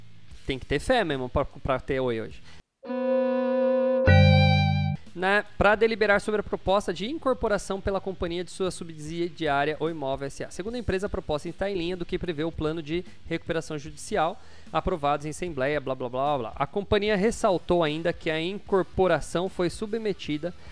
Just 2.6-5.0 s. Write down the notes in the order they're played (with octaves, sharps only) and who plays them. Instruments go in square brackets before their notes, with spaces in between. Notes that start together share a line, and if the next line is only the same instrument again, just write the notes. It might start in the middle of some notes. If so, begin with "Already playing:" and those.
[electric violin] B3 [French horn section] C5
[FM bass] F#2 [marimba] D3 G3 [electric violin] G5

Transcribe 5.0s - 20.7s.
Né, para deliberar sobre a proposta de incorporação pela companhia de sua subsidiária ou imóvel SA. Segundo a empresa, a proposta está em linha do que prevê o plano de recuperação judicial aprovados em assembleia, blá blá blá blá. A companhia ressaltou ainda que a incorporação foi submetida